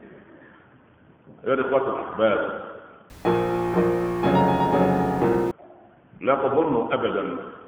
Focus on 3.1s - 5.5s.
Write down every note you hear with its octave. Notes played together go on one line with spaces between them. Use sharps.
A#1 A#2 F3 G#5
A#1 A#2 F3
F1 F2 C#3 F#3 G#5
A#5
G#5
A#5
F1 F2 C#3 F#3 G#5
C2 A#2 F3